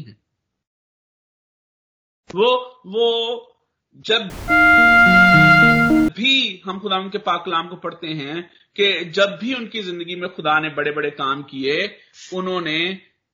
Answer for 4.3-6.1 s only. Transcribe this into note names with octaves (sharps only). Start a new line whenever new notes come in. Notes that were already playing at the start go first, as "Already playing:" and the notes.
D#4 F5
A#3
F#3
D#3
A#3
D#4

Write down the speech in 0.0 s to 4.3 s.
है। वो वो जब